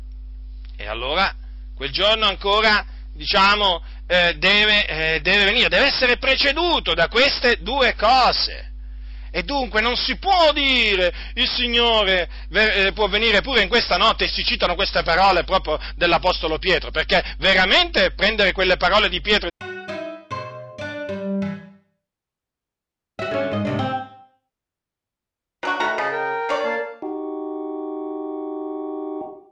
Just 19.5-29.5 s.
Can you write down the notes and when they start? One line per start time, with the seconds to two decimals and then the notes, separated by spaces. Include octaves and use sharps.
19.61 F#4
19.88 D#4 E4 E5
20.31 B2 C5
20.78 D4 D5
21.09 G3
21.42 E3
23.19 F#4 E5
23.31 D3 C#4
23.51 G#2 D#5
23.65 D2 C3 D4
23.79 C4
25.63 F#3 D4 F#4
25.80 D#3 A3 F#4 A#5 B5
25.98 C#3 D#5 A5
26.12 A#4 G5
26.49 D3 C#5 D5
26.64 A#3 F5 A5
27.02 D#4 F#4 G4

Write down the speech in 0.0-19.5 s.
E allora quel giorno ancora, diciamo, eh, deve, eh, deve venire, deve essere preceduto da queste due cose. E dunque non si può dire il Signore eh, può venire pure in questa notte e si citano queste parole proprio dell'Apostolo Pietro, perché veramente prendere quelle parole di Pietro